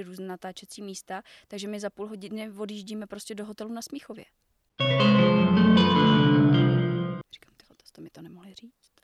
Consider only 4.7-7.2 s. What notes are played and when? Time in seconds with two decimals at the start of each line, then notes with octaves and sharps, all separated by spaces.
4.80 C3 C#5
4.91 B4
5.00 G#3 C5
5.19 F3
5.38 F#2
5.57 A3
5.76 F3 B4
5.96 D3
6.15 C2
6.35 C2
6.54 F3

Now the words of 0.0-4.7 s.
různé natáčecí místa, takže my za půl hodiny odjíždíme prostě do hotelu na Smíchově.